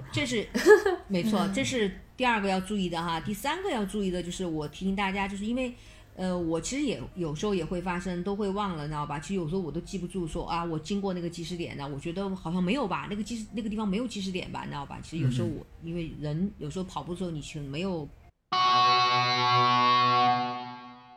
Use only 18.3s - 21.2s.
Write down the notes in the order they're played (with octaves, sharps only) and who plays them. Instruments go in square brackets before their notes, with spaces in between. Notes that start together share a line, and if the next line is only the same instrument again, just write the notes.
[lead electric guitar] B2 F#4